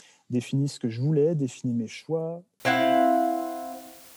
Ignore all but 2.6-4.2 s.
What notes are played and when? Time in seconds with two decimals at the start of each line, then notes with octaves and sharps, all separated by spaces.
2.65 C4 E4 F5 F#5